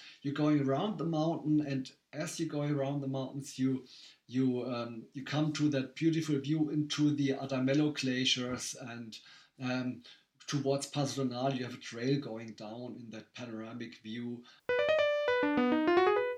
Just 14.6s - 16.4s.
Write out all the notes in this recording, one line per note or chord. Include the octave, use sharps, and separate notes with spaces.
B4
D5
D#5
D5
B4
D4
B3
D#4
F4
F#4
G#4
B4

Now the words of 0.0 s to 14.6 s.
you're going around the mountain. And as you go around the mountains, you you um, you come to that beautiful view into the Adamello glaciers and. Um, towards Passo Tonale, you have a trail going down in that panoramic view